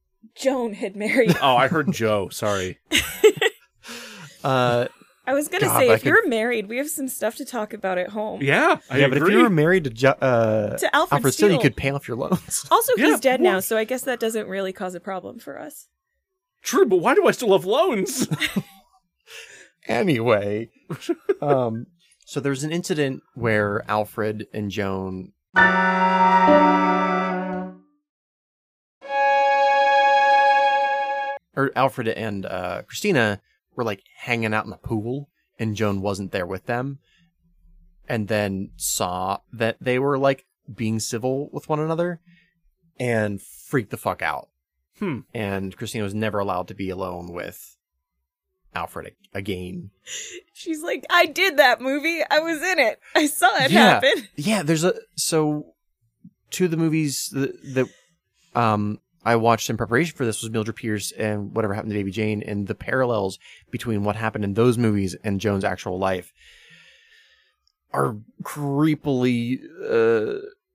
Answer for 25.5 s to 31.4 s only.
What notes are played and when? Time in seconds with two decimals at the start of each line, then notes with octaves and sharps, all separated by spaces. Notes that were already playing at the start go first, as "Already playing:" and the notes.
25.56 F#3 G4 E5 A#5 D6 F#6 A6
26.47 D4
29.06 C#5 G#5